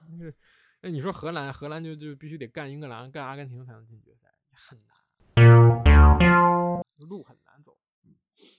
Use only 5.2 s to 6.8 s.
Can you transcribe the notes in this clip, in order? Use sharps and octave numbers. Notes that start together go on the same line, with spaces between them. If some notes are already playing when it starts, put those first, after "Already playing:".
A#2
D2
F3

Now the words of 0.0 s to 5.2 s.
就是，那你说荷兰，荷兰就就必须得干英格兰、干阿根廷才能进决赛，很难。